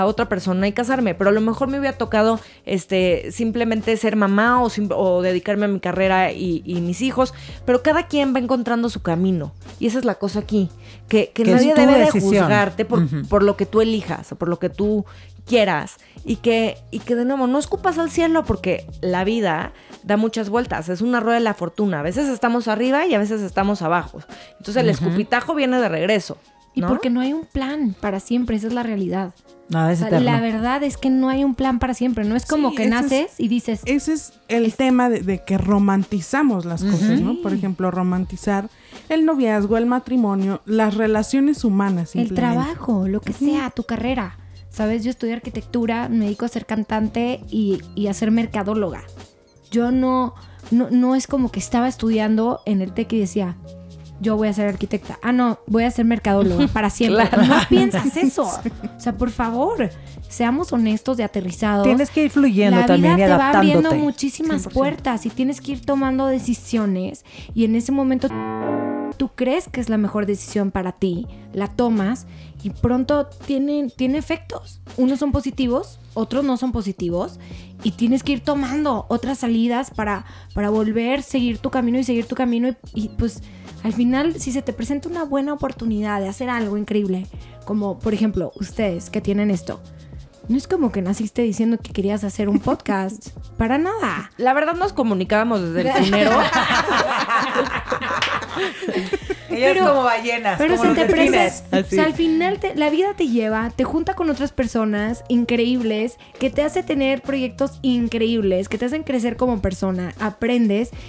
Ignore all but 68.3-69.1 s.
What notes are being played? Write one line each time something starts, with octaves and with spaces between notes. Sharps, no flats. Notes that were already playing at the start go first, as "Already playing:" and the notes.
Already playing: A2
G#3 B3 D4 F4